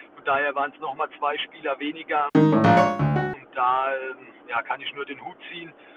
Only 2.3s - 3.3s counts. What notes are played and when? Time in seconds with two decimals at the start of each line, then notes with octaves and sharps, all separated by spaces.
2.35 D#3
2.52 A2
2.64 A#1
2.77 C#5
2.99 D2
3.16 F#4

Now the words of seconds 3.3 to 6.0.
Und da ähm, ja, kann ich nur den Hut ziehen.